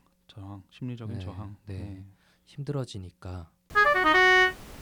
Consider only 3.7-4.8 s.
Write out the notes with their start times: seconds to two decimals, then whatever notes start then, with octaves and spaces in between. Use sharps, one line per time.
3.76 G#4
3.85 D5
3.95 F#4
4.04 D#4
4.14 F#4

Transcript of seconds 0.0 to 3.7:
저항, 심리적인 네, 저항. 네. 힘들어지니까